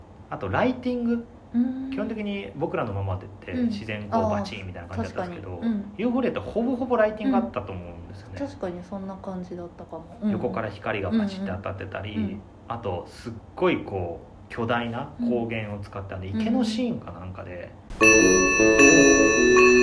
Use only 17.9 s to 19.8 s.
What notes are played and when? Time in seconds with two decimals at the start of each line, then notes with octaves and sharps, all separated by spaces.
18.01 A2 C#6 A6 E7
18.13 A2
18.20 F#2
18.59 A2
18.78 C#3 C#6 A6 E7
18.90 E3
18.98 C#3
19.17 A2
19.37 B2
19.57 C#6 A6 E7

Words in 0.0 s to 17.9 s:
あとライティング。うん。基本的に僕らのままでってうん。自然光バチンみたいな感じだったんですけど、うんユーフォリアってほぼほぼライティングあったと思うんですよね、確かにそんな感じだったかも、うん。横から光がバチって当たってたり、うんうんあとすっごいこう巨大な光源を使ってあの池のシーンかなんかで、